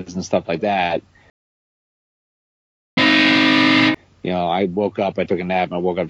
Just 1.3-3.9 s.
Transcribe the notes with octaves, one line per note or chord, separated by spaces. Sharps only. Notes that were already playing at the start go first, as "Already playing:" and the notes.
C4 D#4